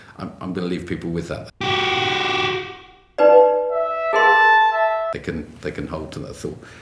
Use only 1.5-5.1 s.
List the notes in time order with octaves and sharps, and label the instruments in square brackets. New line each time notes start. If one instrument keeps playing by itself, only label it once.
[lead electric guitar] F#4 G4
[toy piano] D#4 B4 D5
[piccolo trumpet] E5
[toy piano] G#4 A#4 C6 [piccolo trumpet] A5
[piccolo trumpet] E5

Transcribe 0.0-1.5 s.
I'm, I'm going to leave people with that.